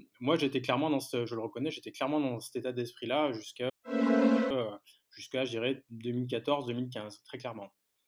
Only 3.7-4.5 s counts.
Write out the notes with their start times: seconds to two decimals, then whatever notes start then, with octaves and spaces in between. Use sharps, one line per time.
3.82 A3 A#3 C#4 B4 C5 E5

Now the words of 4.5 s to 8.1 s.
heu, jusqu'à je dirais 2014-2015, très clairement